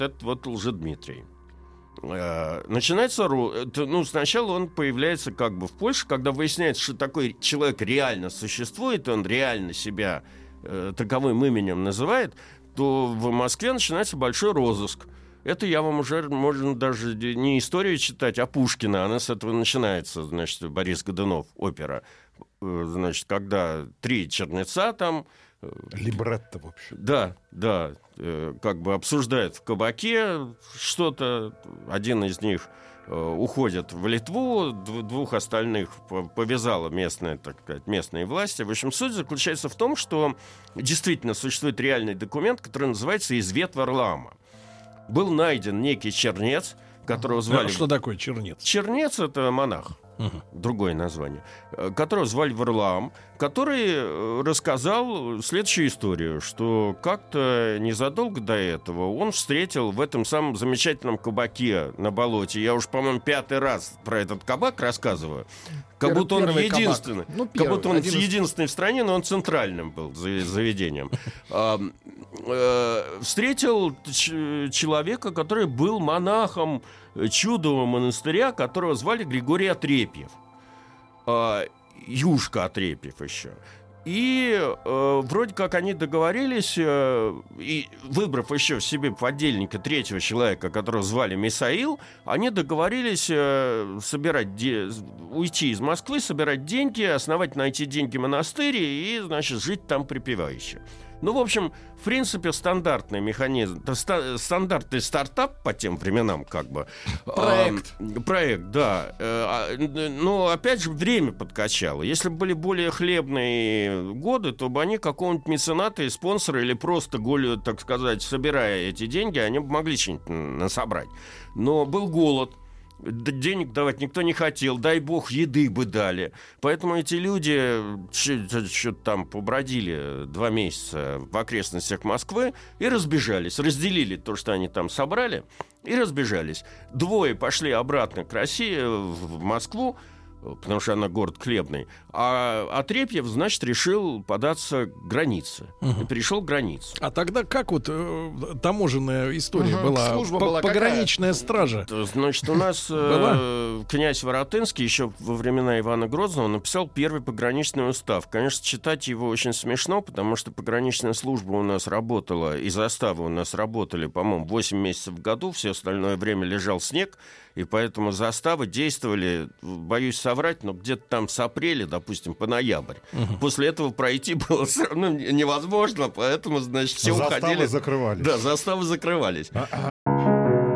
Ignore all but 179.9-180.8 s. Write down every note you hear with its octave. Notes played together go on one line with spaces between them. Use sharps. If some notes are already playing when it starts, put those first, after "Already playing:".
C#2
G#3
B2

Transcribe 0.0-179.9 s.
этот вот Лжедмитрий. Э, Начинается, ру- это, ну, сначала он появляется как бы в Польше, когда выясняется, что такой человек реально существует, он реально себя э, таковым именем называет, то в Москве начинается большой розыск. Это я вам уже, можно даже не историю читать, а Пушкина. Она с этого начинается, значит, Борис Годунов, опера. Э, Значит, когда три чернеца там Либретто, в общем. да, да, э, как бы обсуждают в кабаке что-то. Один из них э, уходит в Литву, дв- двух остальных по- повязала местная, так сказать, местные власти. В общем, суть заключается в том, что действительно существует реальный документ, который называется «Извет Варлаама». Был найден некий чернец, которого звали... Что такое чернец? Чернец это монах. Другое название, э, которого звали Варлаам, который э, рассказал следующую историю, что как-то незадолго до этого он встретил в этом самом замечательном кабаке на болоте, я уж, по-моему, пятый раз про этот кабак рассказываю, как будто он первый кабак. единственный, Ну, как первый, будто он один единственный в стране, но он центральным был за- заведением. Э, Встретил человека, который был монахом чудового монастыря, которого звали Григорий Отрепьев. А, Юшка Отрепьев еще. И э, вроде как они договорились, э, и выбрав еще в себе подельника третьего человека, которого звали Мисаил, они договорились э, собирать де- уйти из Москвы, собирать деньги, основать на эти деньги монастырь и, значит, жить там припевающе. Ну, в общем, в принципе, стандартный механизм, ста- стандартный стартап по тем временам, как бы. Проект. А, проект, да. Э, а, Но, опять же, время подкачало. Если бы были более хлебные годы, то бы они какого-нибудь мецената и спонсора или просто, голю, так сказать, собирая эти деньги, они бы могли что-нибудь насобрать. Но был голод. Денег давать никто не хотел, дай бог, еды бы дали. Поэтому эти люди что-то там побродили два месяца в окрестностях Москвы и разбежались. Разделили то, что они там собрали, и разбежались. Двое пошли обратно к России, в Москву, потому что она город хлебный. А Отрепьев, значит, решил податься к границе. И перешел к границе. А тогда как вот э, таможенная история Мгм. была? Служба была какая? Пограничная стража. То, Значит, у нас э, князь Воротынский еще во времена Ивана Грозного написал первый пограничный устав. Конечно, читать его очень смешно, потому что пограничная служба у нас работала, и заставы у нас работали, по-моему, 8 месяцев в году, все остальное время лежал снег, и поэтому заставы действовали, боюсь соврать, но где-то там с апреля, допустим, по ноябрь. После этого пройти было все равно невозможно, поэтому, значит, все Заставы уходили... закрывались. Да, заставы закрывались.